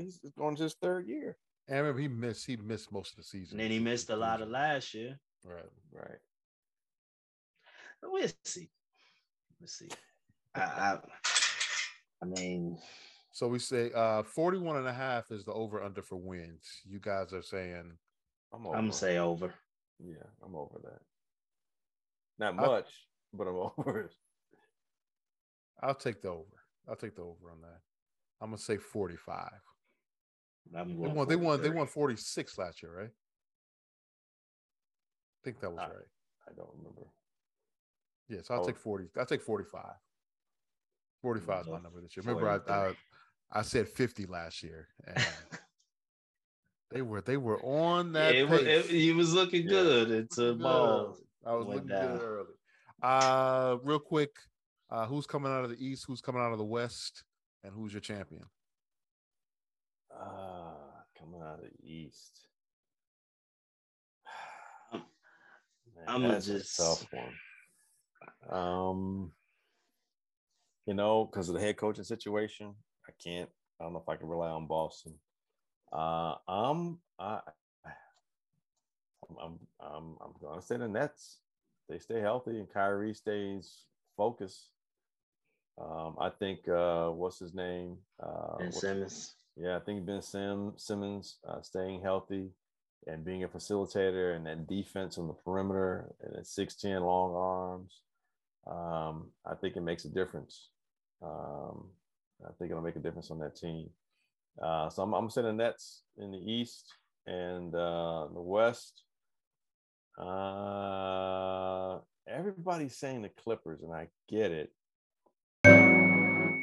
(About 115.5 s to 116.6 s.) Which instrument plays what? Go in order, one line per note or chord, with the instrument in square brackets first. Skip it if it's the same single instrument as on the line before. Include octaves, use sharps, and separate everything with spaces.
[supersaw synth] G#2 E3 F#3 [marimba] C4 D5 G6 [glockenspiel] C#7